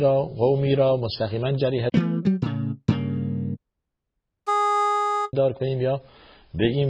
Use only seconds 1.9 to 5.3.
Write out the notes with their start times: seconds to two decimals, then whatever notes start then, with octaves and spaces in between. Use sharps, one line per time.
1.94 E3 F3 A3 B3
2.25 F#3 G3
2.42 A2 C#3
2.88 G2 C#3 A#3
4.47 G#4